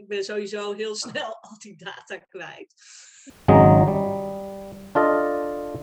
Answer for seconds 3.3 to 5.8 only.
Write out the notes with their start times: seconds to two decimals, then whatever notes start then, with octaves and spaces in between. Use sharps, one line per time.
3.48 G#1 C#3 F#3 G#3 D#4 D#5
3.88 G3
4.95 D4 F4 A4 D#5